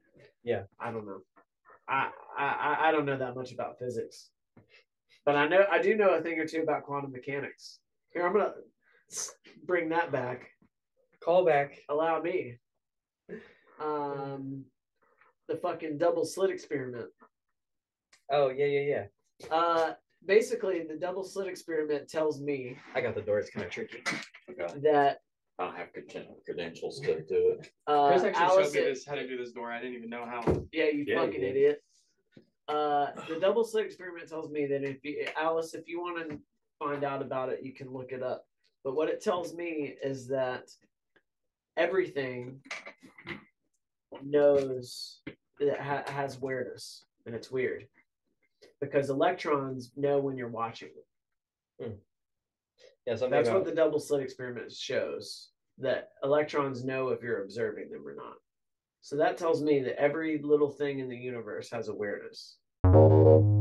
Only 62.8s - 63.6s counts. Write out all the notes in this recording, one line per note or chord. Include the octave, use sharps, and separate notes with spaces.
F#2
D#2 G#2
D#2
D#2